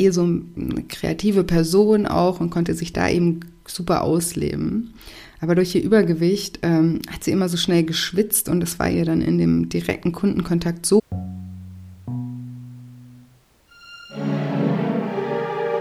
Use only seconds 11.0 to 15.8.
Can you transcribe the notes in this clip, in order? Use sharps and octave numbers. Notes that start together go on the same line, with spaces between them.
F#2
B2
F6
D3 F#3 G#3 A3 C#4
C#3 E3 G3 A3 A#3
G4 G#4 A#4 D5 G#5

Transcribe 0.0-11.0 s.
eh so eine kreative Person auch und konnte sich da eben super ausleben. Aber durch ihr Übergewicht ähm, hat sie immer so schnell geschwitzt und es war ihr dann in dem direkten Kundenkontakt so